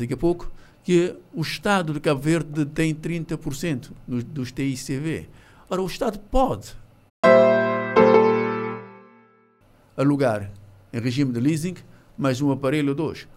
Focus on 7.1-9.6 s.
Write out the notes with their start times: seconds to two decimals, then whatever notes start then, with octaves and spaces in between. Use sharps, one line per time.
7.24 A#2 G3 C5 E5
7.96 A#2 G3 A4 C5
8.14 A4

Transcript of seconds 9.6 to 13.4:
alugar em regime de leasing mais um aparelho ou dois.